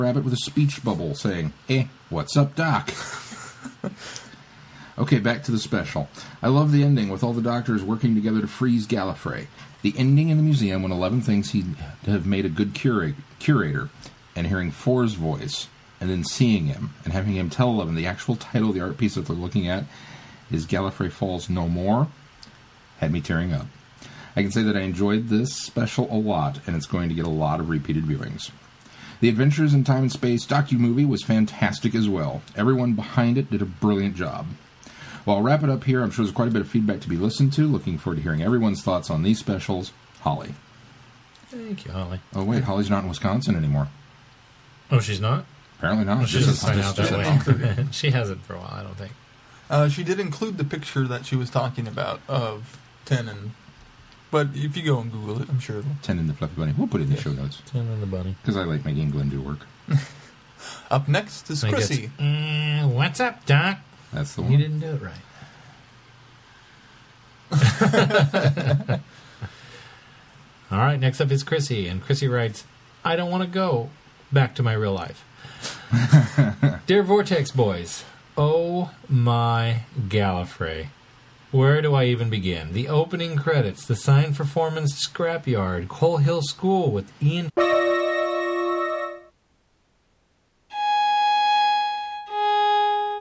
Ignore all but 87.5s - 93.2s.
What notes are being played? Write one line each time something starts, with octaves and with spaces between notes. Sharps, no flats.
F4 D5 D#5 C#6 E6 A#6
G#5
G#4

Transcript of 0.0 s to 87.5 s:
rabbit with a speech bubble saying, Eh, what's up, Doc? Okay, back to the special. I love the ending with all the doctors working together to freeze Gallifrey. The ending in the museum when Eleven thinks he'd have made a good cura- curator, and hearing Four's voice, and then seeing him, and having him tell Eleven the actual title of the art piece that they're looking at is Gallifrey Falls No More, had me tearing up. I can say that I enjoyed this special a lot, and it's going to get a lot of repeated viewings. The Adventures in Time and Space docu-movie was fantastic as well. Everyone behind it did a brilliant job. Well, I'll wrap it up here. I'm sure there's quite a bit of feedback to be listened to. Looking forward to hearing everyone's thoughts on these specials. Holly. Thank you, Holly. Oh, wait, Holly's not in Wisconsin anymore. Oh, she's not? Apparently not. Well, she doesn't as- sign out that way. she hasn't for a while, I don't think. Uh, she did include the picture that she was talking about of Ten and. But if you go and Google it, I'm sure it'll. Ten in the Fluffy Bunny. We'll put it in the show notes Ten and the bunny. because I like making Glenn do work. Up next is I guess, Chrissy. "Eh, what's up, Doc? That's the one. You didn't do it right. All right, next up is Chrissy, and Chrissy writes, "I don't want to go back to my real life." Dear Vortex boys, oh my Gallifrey. Where do I even begin? The opening credits, the sign for Foreman's Scrapyard, Coal Hill School with Ian